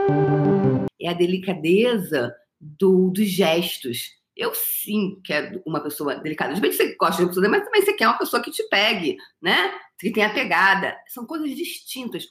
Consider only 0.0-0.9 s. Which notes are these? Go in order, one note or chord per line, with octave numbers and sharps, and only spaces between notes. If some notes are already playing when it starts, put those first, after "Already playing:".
Already playing: G4
D3
D3
G3
C3